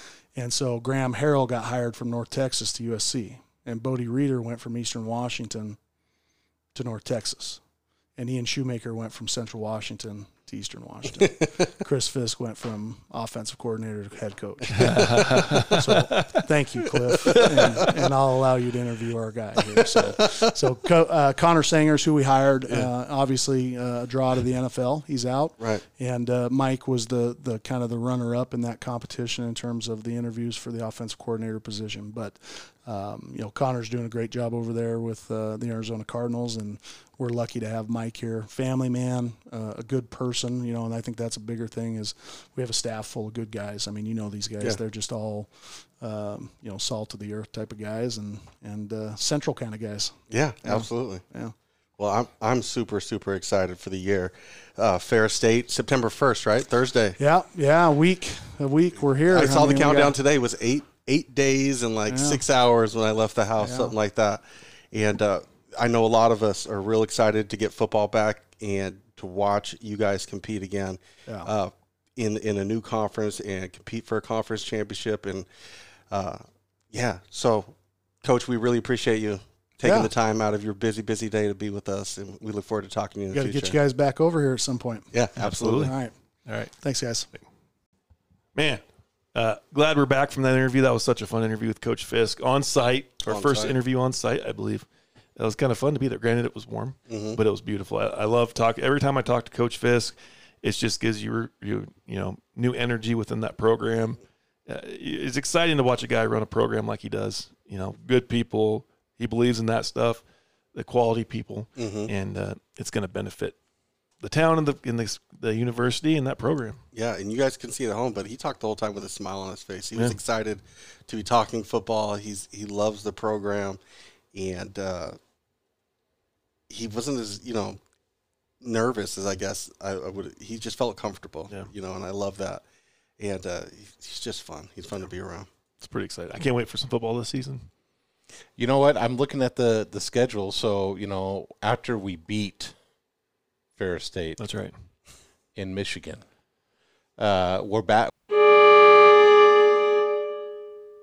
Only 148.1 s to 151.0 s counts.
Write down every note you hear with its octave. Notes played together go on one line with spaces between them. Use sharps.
G#4 D5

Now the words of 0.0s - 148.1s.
And so Graham Harrell got hired from North Texas to USC, and Bodie Reeder went from Eastern Washington to North Texas, and Ian Shoemaker went from Central Washington to Eastern Washington. Chris Fisk went from offensive coordinator to head coach. so thank you, Kliff, and, and I'll allow you to interview our guy here. So, so uh, Connor Sangers, who we hired, uh, obviously uh, a draw to the NFL. He's out, Right. And uh, Mike was the the kind of the runner up in that competition in terms of the interviews for the offensive coordinator position. But um, you know, Connor's doing a great job over there with uh, the Arizona Cardinals, and we're lucky to have Mike here. Family man, uh, a good person, you know, and I think that's a bigger thing is we have a staff full of good guys. I mean, you know these guys; Yeah. they're just all um, you know salt of the earth type of guys, and and uh, central kind of guys. yeah, absolutely. Yeah. Well, I'm I'm super super excited for the year. Uh, Ferris State, September first, right? Thursday. Yeah, yeah, a week, a week. We're here. I saw mean, the countdown got- today was eight eight days and like six hours when I left the house, Yeah. something like that. And uh, I know a lot of us are real excited to get football back and to watch you guys compete again. Yeah. Uh, in in a new conference and compete for a conference championship. And uh, yeah, so coach, we really appreciate you taking Yeah. the time out of your busy busy day to be with us, and we look forward to talking to you in Got the to future. get you guys back over here at some point. yeah, absolutely. All right. All right. Thanks, guys. Man, uh, glad we're back from that interview. That was such a fun interview with Coach Fisk on site. Our On first site. interview on site, I believe. It was kind of fun to be there. Granted, it was warm, Mm-hmm. but it was beautiful. I, I love talk. Every time I talk to Coach Fisk, it just gives you you you know new energy within that program. Uh, it's exciting to watch a guy run a program like he does. You know, good people. He believes in that stuff, the quality people, Mm-hmm. and uh, it's going to benefit the town and the in the, the university and that program. Yeah, and you guys can see it at home, but he talked the whole time with a smile on his face. He was excited to be talking football. He's he loves the program, and uh, he wasn't as you know nervous as I guess I, I would. He just felt comfortable, Yeah. you know, and I love that. And uh, he's just fun. He's fun to be around. It's pretty exciting. I can't wait for some football this season. You know what? I'm looking at the the schedule. So you know, after we beat Ferris State That's right. in Michigan, uh, we're back.